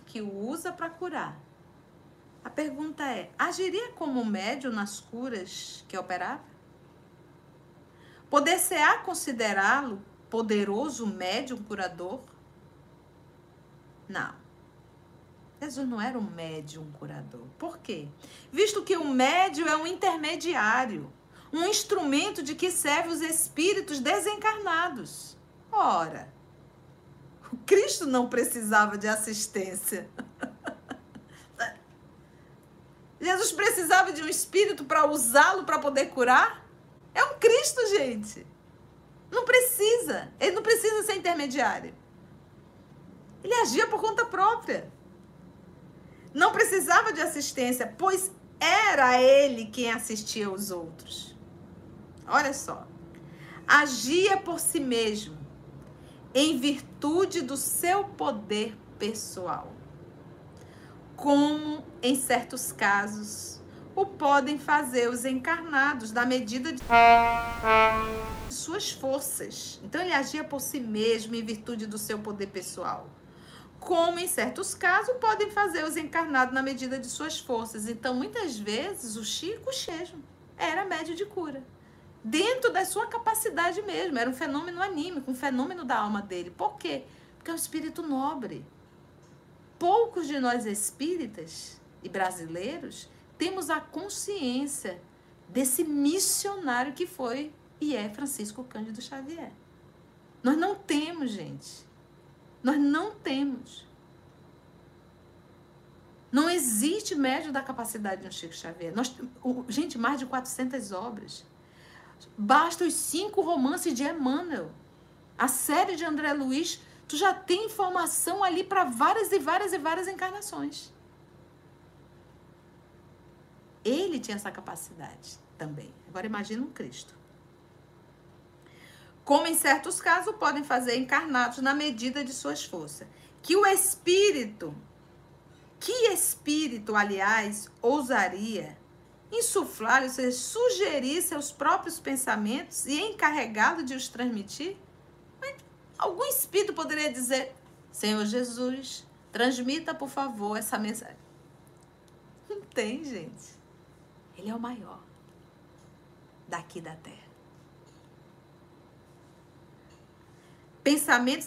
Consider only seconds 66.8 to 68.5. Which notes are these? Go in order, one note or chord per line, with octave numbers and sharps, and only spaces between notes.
A#3
A3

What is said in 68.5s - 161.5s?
suas forças. Então ele agia por si mesmo em virtude do seu poder pessoal. Como em certos casos podem fazer os encarnados na medida de suas forças. Então, muitas vezes, o Chico Chejo era médio de cura. Dentro da sua capacidade mesmo. Era um fenômeno anímico, um fenômeno da alma dele. Por quê? Porque é um espírito nobre. Poucos de nós espíritas e brasileiros temos a consciência desse missionário que foi e é Francisco Cândido Xavier. Nós não temos, gente. Nós não temos. Não existe médio da capacidade de um Chico Xavier. Nós, gente, mais de 400 obras. Basta os cinco romances de Emmanuel. A série de André Luiz, tu já tem informação ali para várias e várias e várias encarnações. Ele tinha essa capacidade também. Agora imagina um Cristo. Como em certos casos podem fazer encarnados na medida de suas forças. Que o espírito, que espírito, aliás, ousaria insuflar, ou seja, sugerir seus próprios pensamentos e encarregá-lo de os transmitir? Mas algum espírito poderia dizer: Senhor Jesus, transmita, por favor, essa mensagem. Não tem, gente. Ele é o maior daqui da terra. Pensamentos